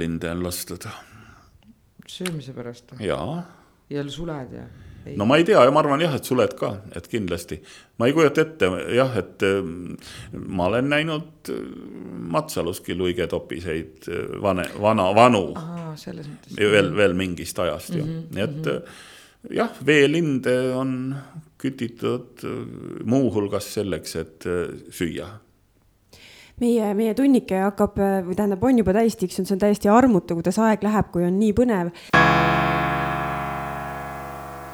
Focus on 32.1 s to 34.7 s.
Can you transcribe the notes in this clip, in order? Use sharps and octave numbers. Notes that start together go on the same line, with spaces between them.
C#2 E3 C#6 G#6